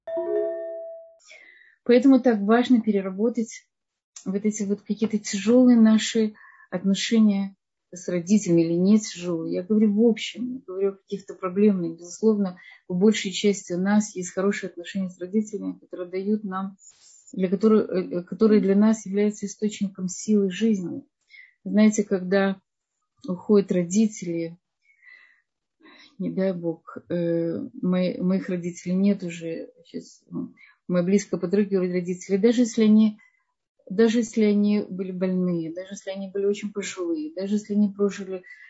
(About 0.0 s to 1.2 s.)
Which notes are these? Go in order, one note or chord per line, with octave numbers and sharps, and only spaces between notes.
E5
F4
G#4
E5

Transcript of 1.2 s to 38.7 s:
Поэтому так важно переработать вот эти вот какие-то тяжелые наши отношения с родителями или не тяжелые. Я говорю в общем, я говорю о каких-то проблемных. Безусловно, в большей части у нас есть хорошие отношения с родителями, которые дают нам, для которых, э, которые для нас являются источником силы жизни. Знаете, когда уходят родители, не дай бог, э, мои, моих родителей нет уже, сейчас ну, моя близкая подруга говорит родители, даже если они даже если они были больные, даже если они были очень пожилые, даже если они прожили